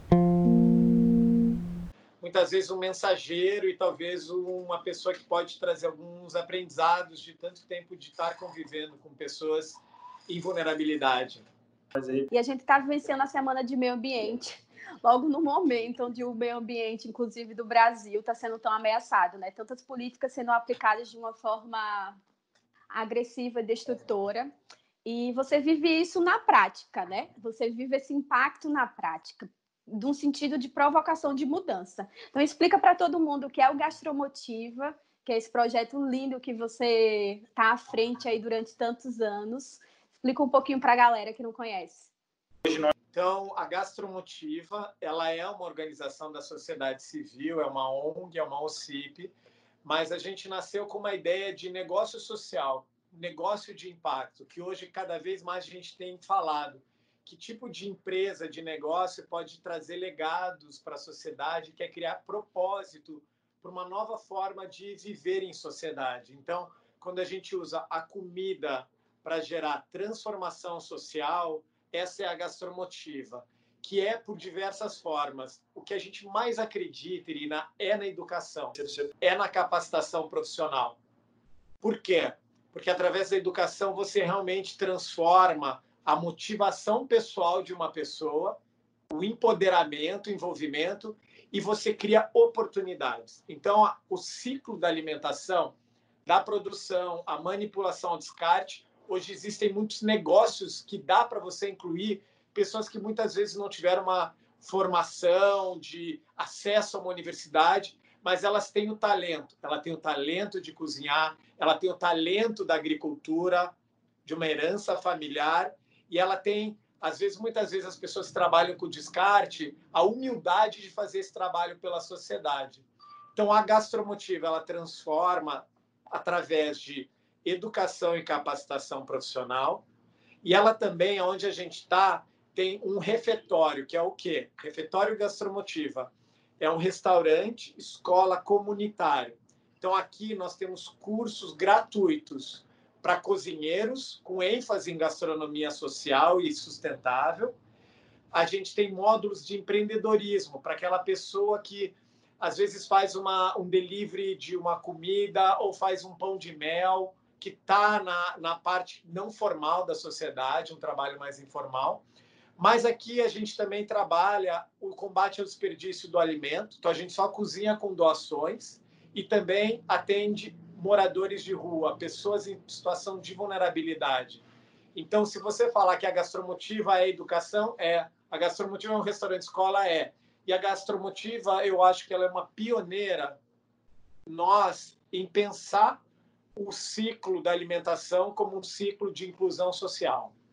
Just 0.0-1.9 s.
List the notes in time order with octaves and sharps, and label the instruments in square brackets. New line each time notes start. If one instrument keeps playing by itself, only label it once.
[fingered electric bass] F3
[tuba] A#3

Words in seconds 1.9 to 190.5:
muitas vezes um mensageiro e talvez uma pessoa que pode trazer alguns aprendizados de tanto tempo de estar convivendo com pessoas em vulnerabilidade. E a gente está vivenciando a semana de meio ambiente, logo no momento onde o meio ambiente, inclusive do Brasil, está sendo tão ameaçado, né? Tantas políticas sendo aplicadas de uma forma agressiva e destrutora. E você vive isso na prática, né? Você vive esse impacto na prática de um sentido de provocação de mudança. Então, explica para todo mundo o que é o Gastromotiva, que é esse projeto lindo que você está à frente aí durante tantos anos. Explica um pouquinho para a galera que não conhece. Então, a Gastromotiva, ela é uma organização da sociedade civil, é uma ONG, é uma OCIP, mas a gente nasceu com uma ideia de negócio social, negócio de impacto, que hoje cada vez mais a gente tem falado que tipo de empresa, de negócio pode trazer legados para a sociedade, quer criar propósito para uma nova forma de viver em sociedade. Então, quando a gente usa a comida para gerar transformação social, essa é a gastromotiva, que é por diversas formas. O que a gente mais acredita, Irina, é na educação, é na capacitação profissional. Por quê? Porque através da educação você realmente transforma a motivação pessoal de uma pessoa, o empoderamento, o envolvimento, e você cria oportunidades. Então, o ciclo da alimentação, da produção, a manipulação, o descarte, hoje existem muitos negócios que dá para você incluir pessoas que muitas vezes não tiveram uma formação de acesso a uma universidade, mas elas têm o talento. Ela tem o talento de cozinhar, ela tem o talento da agricultura, de uma herança familiar e ela tem, às vezes, muitas vezes as pessoas trabalham com descarte, a humildade de fazer esse trabalho pela sociedade. Então, a gastromotiva, ela transforma através de educação e capacitação profissional, e ela também, onde a gente está, tem um refeitório, que é o quê? Refeitório Gastromotiva. É um restaurante, escola comunitário. Então, aqui nós temos cursos gratuitos para cozinheiros, com ênfase em gastronomia social e sustentável. A gente tem módulos de empreendedorismo para aquela pessoa que às vezes faz uma, um delivery de uma comida ou faz um pão de mel, que está na, na parte não formal da sociedade, um trabalho mais informal. Mas aqui a gente também trabalha o combate ao desperdício do alimento, então a gente só cozinha com doações e também atende moradores de rua, pessoas em situação de vulnerabilidade. Então, se você falar que a gastromotiva é educação, é. A gastromotiva é um restaurante escola, é. E a gastromotiva, eu acho que ela é uma pioneira, nós, em pensar o ciclo da alimentação como um ciclo de inclusão social.